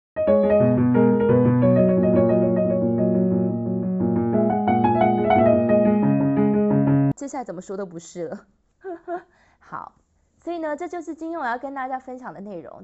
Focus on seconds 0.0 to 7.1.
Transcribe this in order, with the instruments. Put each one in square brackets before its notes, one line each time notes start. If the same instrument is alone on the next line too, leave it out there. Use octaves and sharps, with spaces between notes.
[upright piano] D#5
G#3 C#5
G#3
D#5
B2
B2
G#3 A#4
G#3
A#4
B2 B4
B2
F#3 C#5
F#3 D#5
C#5
A#2
D#5
A#2 C#5
F#3 D#5
F#3 C#5
D#5
A#2
C#5
A#2
F#3 D#5
F#3
A#2
A#2
F#3
F#3
A#2
A#2
G#3 E5
G#3 F#5
A#2 F#5
A#2 G#5
E5
G#3 F#5
G#3
E5
F#5
A#2 E5
D#5
A#2
G#3 D#5
G#3
C#3
C#3
G#3
G#3
C#3
C#3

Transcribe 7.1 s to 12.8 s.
接下来怎么说都不是了。好，所以呢，这就是今天我要跟大家分享的内容。